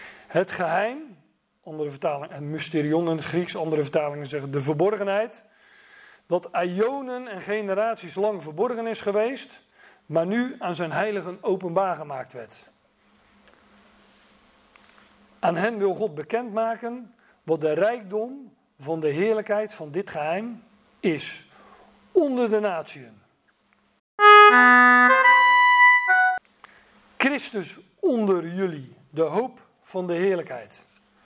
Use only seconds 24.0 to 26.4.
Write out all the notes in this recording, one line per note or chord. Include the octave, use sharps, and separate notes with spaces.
G#4
B3
C5
B5
F#5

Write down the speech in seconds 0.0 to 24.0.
Het geheim, andere vertalingen, en mysterion in het Grieks, andere vertalingen zeggen de verborgenheid. Dat ionen en generaties lang verborgen is geweest, maar nu aan zijn heiligen openbaar gemaakt werd. Aan hen wil God bekendmaken wat de rijkdom van de heerlijkheid van dit geheim is. Onder de natieën.